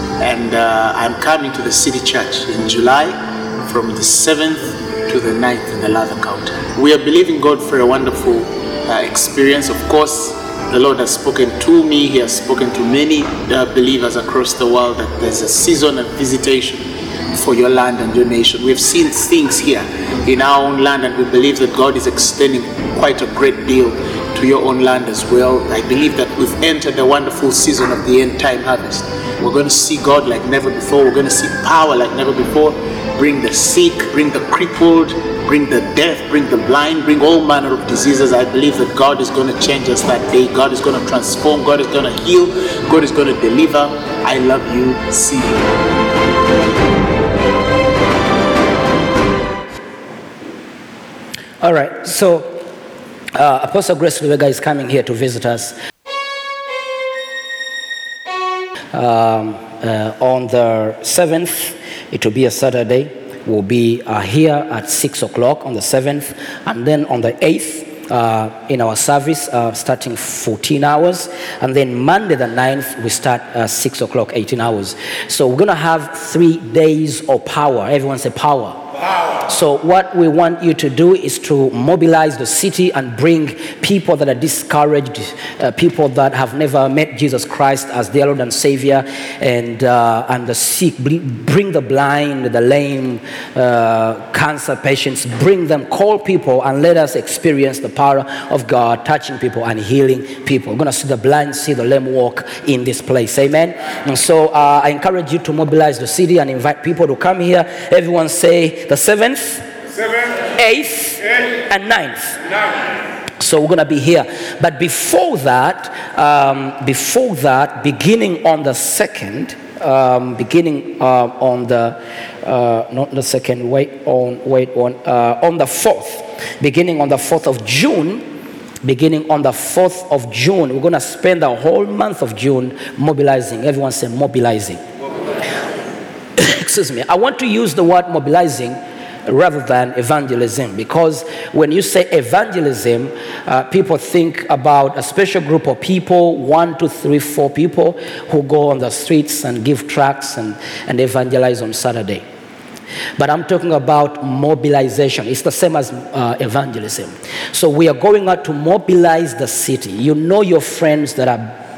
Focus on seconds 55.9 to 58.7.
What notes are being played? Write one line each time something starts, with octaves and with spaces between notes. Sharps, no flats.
C#5
C5
A#6
F#4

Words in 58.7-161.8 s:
um, uh, on the 7th. It will be a Saturday. We'll be uh, here at 6 o'clock on the 7th, and then on the 8th, uh, in our service, uh, starting 14 hours, and then Monday the 9th, we start uh, 6 o'clock, 18 hours. So we're gonna have three days of power. Everyone say power. So, what we want you to do is to mobilize the city and bring people that are discouraged, uh, people that have never met Jesus Christ as their Lord and Savior, and, uh, and the sick. Bring the blind, the lame, uh, cancer patients, bring them, call people, and let us experience the power of God touching people and healing people. We're going to see the blind see the lame walk in this place. Amen. And so, uh, I encourage you to mobilize the city and invite people to come here. Everyone say the 7th, 8th, and 9th. So we're going to be here. But before that, um, before that, beginning on the 2nd, um, beginning uh, on the, uh, not the second, wait on, wait on, uh, on the 4th, beginning on the 4th of June, beginning on the 4th of June, we're going to spend the whole month of June mobilizing. Everyone say mobilizing excuse me, I want to use the word mobilizing rather than evangelism. Because when you say evangelism, uh, people think about a special group of people one, two, three, four people who go on the streets and give tracts and, and evangelize on Saturday. But I'm talking about mobilization. It's the same as uh, evangelism. So we are going out to mobilize the city. You know your friends that are